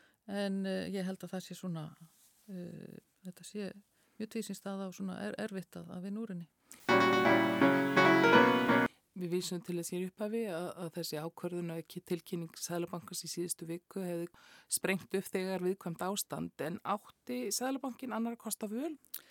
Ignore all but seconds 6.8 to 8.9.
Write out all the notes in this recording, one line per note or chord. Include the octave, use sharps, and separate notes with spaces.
A#2 G3 C#4 F#4
F#4
F#4
A#2 G3 C#4 E4
C#3 F#3 C#4
C#3 F#3 C#4 F#4
E4
A#4
B2 A#3 C#4 B4
B2 A#3 C#4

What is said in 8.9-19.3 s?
Við vísum til að sér upphafi að, að þessi ákvörðun og ekki tilkynning Sælabankars í síðustu viku hefði sprengt upp þegar viðkvæmt ástand en átti Sælabankin annar að kosta völ?